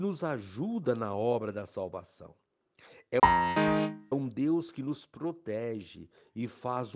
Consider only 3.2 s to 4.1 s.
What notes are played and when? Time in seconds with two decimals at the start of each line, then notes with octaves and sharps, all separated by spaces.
3.23 F2 A#5
3.56 D#3 G#3 D#4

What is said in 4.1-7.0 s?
um Deus que nos protege e faz